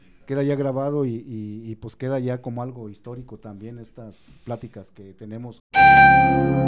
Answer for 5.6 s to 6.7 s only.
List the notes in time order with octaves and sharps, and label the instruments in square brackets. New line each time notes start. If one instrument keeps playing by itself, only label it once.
[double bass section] C#2 C#3 F3 C4 [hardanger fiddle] G5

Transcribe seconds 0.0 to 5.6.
Queda ya grabado y, pues queda ya como algo histórico también estas pláticas que tenemos